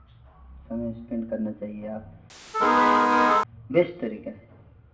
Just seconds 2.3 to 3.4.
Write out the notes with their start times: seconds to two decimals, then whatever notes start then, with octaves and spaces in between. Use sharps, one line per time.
2.54 A4
2.60 G#3 B3 D#4 G#4 A#4
2.77 B4
2.95 A#4
3.11 A#4
3.28 A4